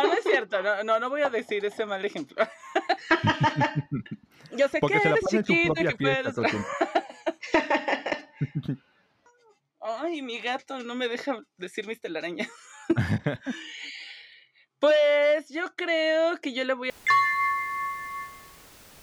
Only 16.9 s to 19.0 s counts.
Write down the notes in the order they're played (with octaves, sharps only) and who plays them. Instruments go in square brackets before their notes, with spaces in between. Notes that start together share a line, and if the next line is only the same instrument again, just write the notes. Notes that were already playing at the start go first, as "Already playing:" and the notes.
[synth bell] C#6 A6 C7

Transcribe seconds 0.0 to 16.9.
no es cierto, no, no, voy a decir ese mal ejemplo. Yo sé que eres chiquito y que puedes... Ay, mi gato no me deja decir mis telarañas. pues yo creo que yo le voy